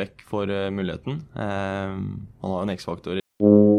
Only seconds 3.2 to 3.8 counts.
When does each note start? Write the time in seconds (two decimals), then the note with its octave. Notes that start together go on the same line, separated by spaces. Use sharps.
3.41 G#2